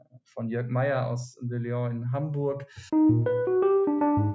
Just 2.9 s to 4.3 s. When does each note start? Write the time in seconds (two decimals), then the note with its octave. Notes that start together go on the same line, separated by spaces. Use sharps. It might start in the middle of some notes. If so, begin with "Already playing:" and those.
2.93 D#4
3.09 A#2
3.26 B4
3.47 F#4
3.62 G4
3.87 D4
4.01 D4
4.17 G#2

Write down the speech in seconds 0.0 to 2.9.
von Jörg Meyer aus De Leon in Hamburg.